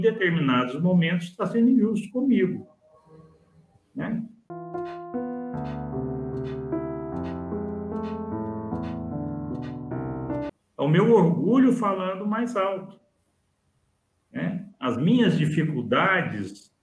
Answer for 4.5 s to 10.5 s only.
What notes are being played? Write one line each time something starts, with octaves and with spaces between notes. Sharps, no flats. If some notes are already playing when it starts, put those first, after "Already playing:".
Already playing: E3 F4
F4
B3
D2
C3
C3
E4
F2
G#3
A3
A2
E2
D3
B2
C2
D4